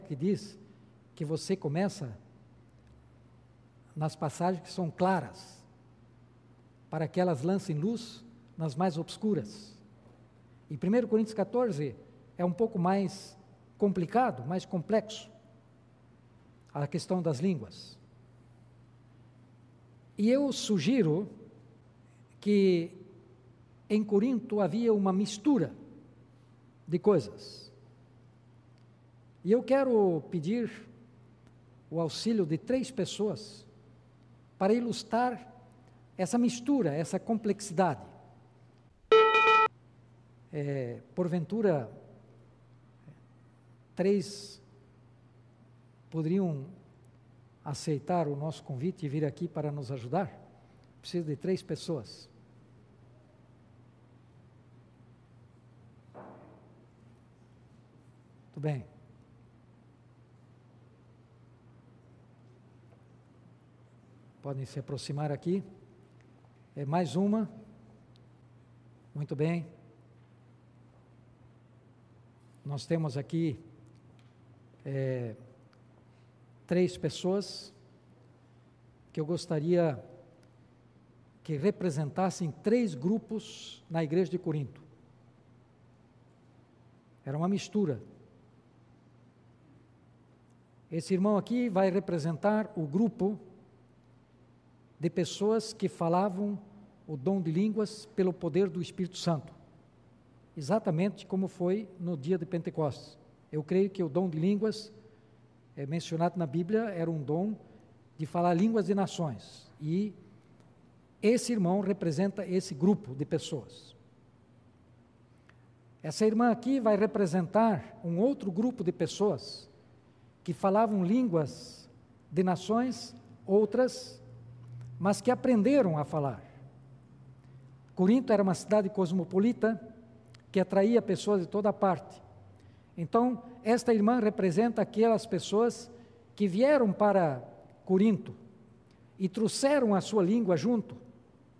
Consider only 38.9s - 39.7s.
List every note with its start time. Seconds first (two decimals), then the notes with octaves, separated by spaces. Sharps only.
39.12 A4
39.34 A4
39.47 A4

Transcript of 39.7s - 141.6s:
É, porventura, três poderiam aceitar o nosso convite e vir aqui para nos ajudar? Preciso de três pessoas. Tudo bem. Podem se aproximar aqui. É mais uma. Muito bem. Nós temos aqui é, três pessoas que eu gostaria que representassem três grupos na igreja de Corinto. Era uma mistura. Esse irmão aqui vai representar o grupo de pessoas que falavam o dom de línguas pelo poder do Espírito Santo. Exatamente como foi no dia de Pentecostes. Eu creio que o dom de línguas, é mencionado na Bíblia, era um dom de falar línguas de nações. E esse irmão representa esse grupo de pessoas. Essa irmã aqui vai representar um outro grupo de pessoas que falavam línguas de nações, outras, mas que aprenderam a falar. Corinto era uma cidade cosmopolita que atraía pessoas de toda parte. Então, esta irmã representa aquelas pessoas que vieram para Corinto e trouxeram a sua língua junto